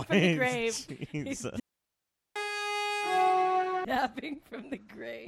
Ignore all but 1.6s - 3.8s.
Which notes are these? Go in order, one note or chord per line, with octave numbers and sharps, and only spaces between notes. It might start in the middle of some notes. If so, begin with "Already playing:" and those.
G#4
F#4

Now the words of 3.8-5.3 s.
dabbing from the grave.